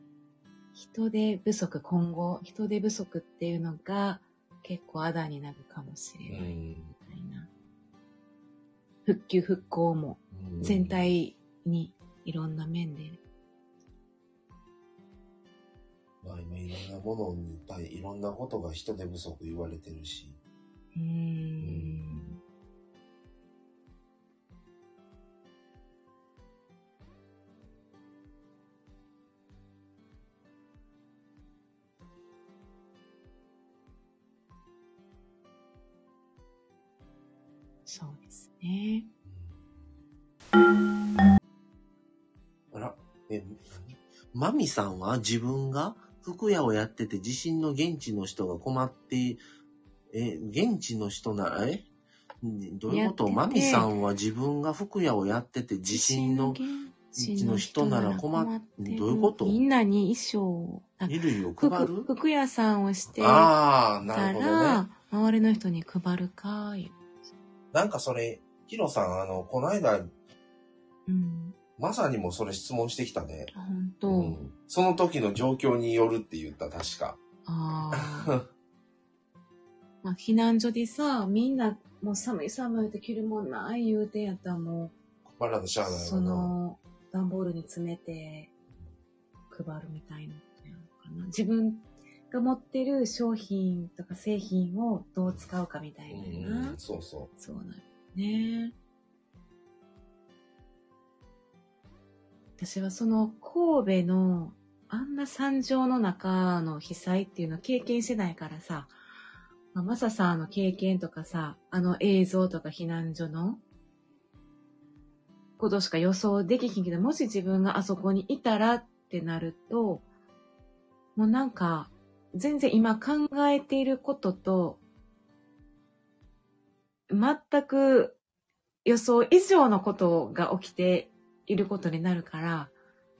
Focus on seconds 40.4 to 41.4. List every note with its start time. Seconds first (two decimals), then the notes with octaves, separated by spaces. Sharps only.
40.53 G#3 F4
41.16 F2 G3